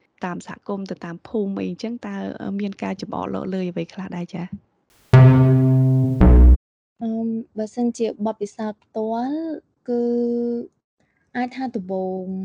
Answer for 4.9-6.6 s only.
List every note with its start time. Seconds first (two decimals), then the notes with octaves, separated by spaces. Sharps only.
5.13 C3
6.21 B1